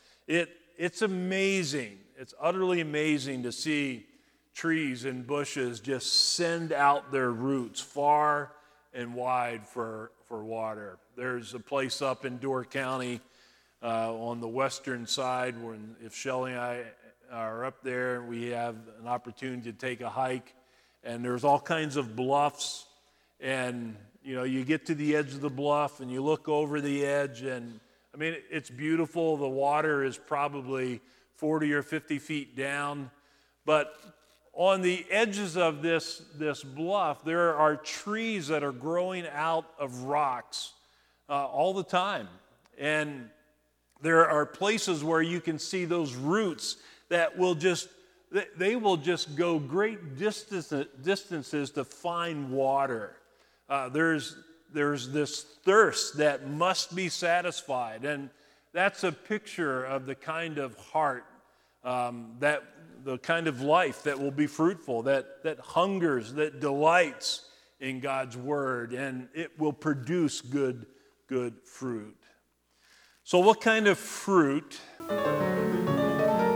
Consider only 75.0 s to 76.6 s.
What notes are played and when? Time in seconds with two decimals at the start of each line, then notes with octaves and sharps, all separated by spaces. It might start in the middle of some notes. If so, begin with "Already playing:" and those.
Already playing: E4
75.09 G#3 D5
75.18 C#5
75.25 D3 C5
75.40 F#3
75.57 A3
75.72 F3
75.87 C#3 C#5
75.97 D5
76.02 G#3
76.08 D5
76.19 A3 D#5
76.28 A4
76.33 F#3
76.39 A#4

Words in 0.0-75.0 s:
It, it's amazing. It's utterly amazing to see trees and bushes just send out their roots far and wide for, for water. There's a place up in Door County uh, on the western side when if Shelley and I are up there, we have an opportunity to take a hike and there's all kinds of bluffs and you know you get to the edge of the bluff and you look over the edge and i mean it's beautiful. The water is probably 40 or 50 feet down but on the edges of this, this bluff there are trees that are growing out of rocks uh, all the time and there are places where you can see those roots that will just they will just go great distance, distances to find water. Uh, there's, there's this thirst that must be satisfied. And that's a picture of the kind of heart, um, that, the kind of life that will be fruitful, that, that hungers, that delights in God's word, and it will produce good, good fruit. So, what kind of fruit